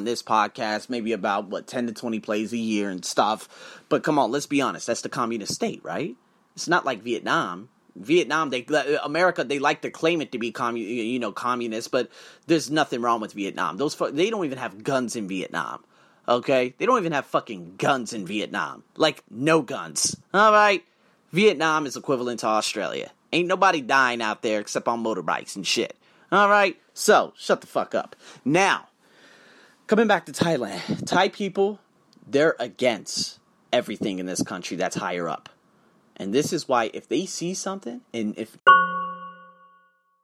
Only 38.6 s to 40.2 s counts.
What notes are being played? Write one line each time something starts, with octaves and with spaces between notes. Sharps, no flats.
C5 C#6